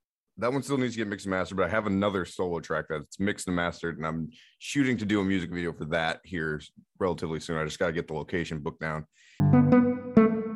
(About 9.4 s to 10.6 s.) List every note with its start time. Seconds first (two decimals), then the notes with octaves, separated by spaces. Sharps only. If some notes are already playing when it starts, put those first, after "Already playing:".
Already playing: G2 D3
9.53 B3
9.72 B3
10.17 A3